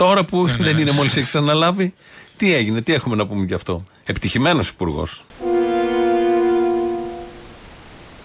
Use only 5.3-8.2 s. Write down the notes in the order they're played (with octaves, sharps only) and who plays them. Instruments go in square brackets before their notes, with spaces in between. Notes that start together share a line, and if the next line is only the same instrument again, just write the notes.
[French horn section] A#3 B3 F4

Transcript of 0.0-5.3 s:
Τώρα που δεν είναι μόλις έχει αναλάβει, τι έγινε, τι έχουμε να πούμε γι' αυτό; Επιτυχημένος υπουργός.